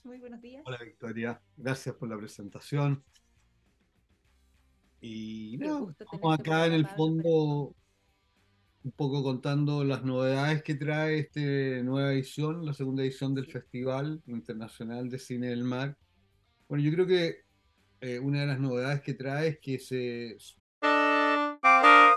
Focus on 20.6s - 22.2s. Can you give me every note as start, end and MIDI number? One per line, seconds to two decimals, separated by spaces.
20.83 21.48 62
20.83 21.35 69
20.83 21.35 75
20.83 21.35 81
21.64 21.81 60
21.64 22.13 72
21.64 22.13 77
21.64 21.77 86
21.83 22.05 62
21.83 22.09 70
21.83 22.14 87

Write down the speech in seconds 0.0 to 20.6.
Muy buenos días. Hola, Victoria. Gracias por la presentación. Y no, estamos acá en el fondo un poco contando las novedades que trae esta nueva edición, la segunda edición del Festival Internacional de Cine del Mar. Bueno, yo creo que eh, una de las novedades que trae es que se,